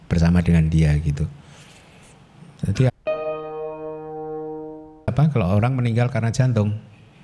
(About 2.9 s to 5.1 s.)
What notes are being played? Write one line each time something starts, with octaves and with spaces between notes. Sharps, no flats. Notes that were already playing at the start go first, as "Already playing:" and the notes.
D#3 D#5